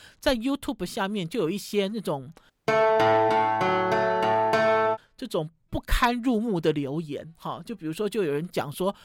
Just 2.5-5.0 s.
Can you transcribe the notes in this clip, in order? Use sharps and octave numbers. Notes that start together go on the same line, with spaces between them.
A3
A2
A2
F#3
A3
A2
A3